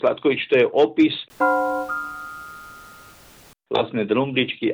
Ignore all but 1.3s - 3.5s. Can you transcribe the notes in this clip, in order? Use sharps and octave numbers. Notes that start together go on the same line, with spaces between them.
D4 C5 F#5 B5 C6 F6
D#6 F6